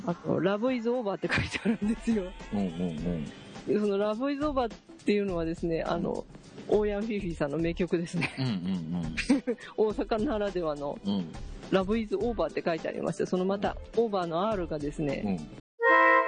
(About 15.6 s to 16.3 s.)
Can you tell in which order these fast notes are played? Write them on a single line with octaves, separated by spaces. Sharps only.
A#4 C5 E4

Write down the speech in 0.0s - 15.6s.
あと、ラブイズオーバーって書いてあるんですよ。うんうんうん。でそのラブイズオーバーっていうのはですね、あの、オーヤンフィフィさんの名曲ですね。うんうん大阪ならではのうん。うん。ラブイズオーバーって書いてありまして、そのまた、オーバーの R がですうね、ん。